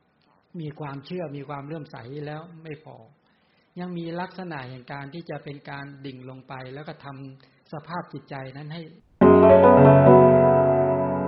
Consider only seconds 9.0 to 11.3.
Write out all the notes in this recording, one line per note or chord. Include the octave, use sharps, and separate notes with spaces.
F#2 G#3
A3
C#4
B3
C#3
A3
F#3 B3